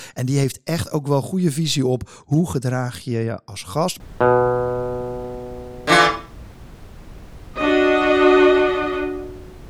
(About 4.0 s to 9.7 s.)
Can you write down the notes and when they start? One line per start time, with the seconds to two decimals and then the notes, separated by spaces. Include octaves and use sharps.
4.21 B2
5.87 D3 E3 F4
7.57 D4 F#4 D#5